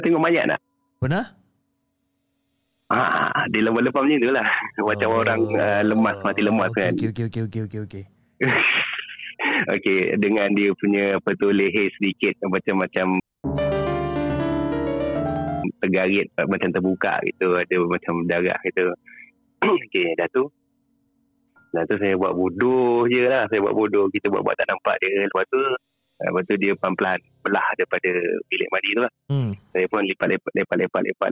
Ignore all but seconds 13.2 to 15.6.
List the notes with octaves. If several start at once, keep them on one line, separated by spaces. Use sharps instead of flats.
D2 C#3 G3 D4
D5
G4
F4
D4
C#2 C#3 F3 C#4 D4
E4
D4
A#4
C#5
D5
E2 D3 A3 E5
G5
G5
F5